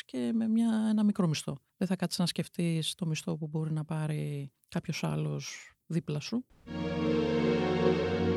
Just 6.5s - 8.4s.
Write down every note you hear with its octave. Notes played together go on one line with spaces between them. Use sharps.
F2 D#3 A#3 A#4 C#5
A4 C5
F#4 A#4
F#2 F3 A#3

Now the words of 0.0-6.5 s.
και με μια, ένα μικρό μισθό. Δεν θα κάτσεις να σκεφτείς το μισθό που μπορεί να πάρει κάποιος άλλος δίπλα σου.